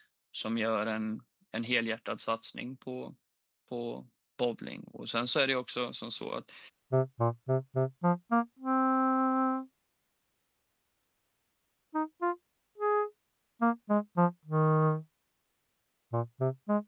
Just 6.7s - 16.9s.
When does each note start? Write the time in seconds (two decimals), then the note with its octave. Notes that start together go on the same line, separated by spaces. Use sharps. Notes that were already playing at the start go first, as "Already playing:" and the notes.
6.92 C3
7.20 A#2
7.48 C3
7.76 C3
8.04 F3
8.31 A#3
8.59 C4
11.94 D#4
12.22 F4
12.78 G#4
13.62 A#3
13.90 G#3
14.17 F3
14.45 D#3
16.13 A#2
16.40 C3
16.69 G#3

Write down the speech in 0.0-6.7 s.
som gör en, en helhjärtad satsning på, på bowling. Och sen så är det också som så att